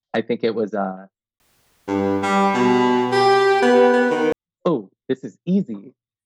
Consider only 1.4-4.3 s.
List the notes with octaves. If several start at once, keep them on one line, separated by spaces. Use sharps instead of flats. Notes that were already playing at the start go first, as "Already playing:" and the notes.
G2
G3
B2
G4
B3
B3
D#3